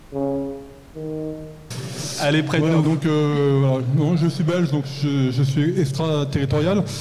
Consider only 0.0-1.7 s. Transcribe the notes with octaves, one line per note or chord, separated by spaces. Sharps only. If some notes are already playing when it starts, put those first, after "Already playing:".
C#3
D#3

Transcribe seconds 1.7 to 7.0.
Elle est près de nous. Donc, euh, voilà. non, je suis belge, donc je, je suis extraterritorial.